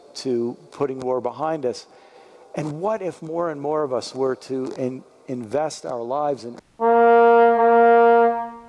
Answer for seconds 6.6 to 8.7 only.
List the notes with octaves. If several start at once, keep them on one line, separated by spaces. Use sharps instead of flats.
A#3
A#3